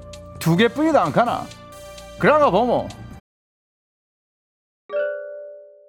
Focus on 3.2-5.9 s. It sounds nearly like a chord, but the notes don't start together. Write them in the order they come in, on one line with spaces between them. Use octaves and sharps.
G#4 D5 B4 C5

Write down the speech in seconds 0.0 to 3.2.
두 개뿐이다 않카나 그러가 보면